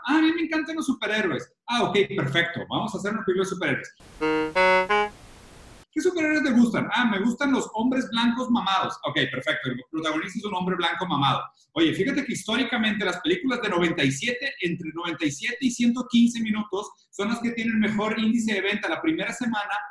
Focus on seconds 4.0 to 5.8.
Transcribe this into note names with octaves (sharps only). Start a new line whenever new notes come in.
D#3
F#3
G#3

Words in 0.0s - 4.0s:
Ah, a mí me encantan los superhéroes. Ah, ok, perfecto, vamos a hacer una película de superhéroes.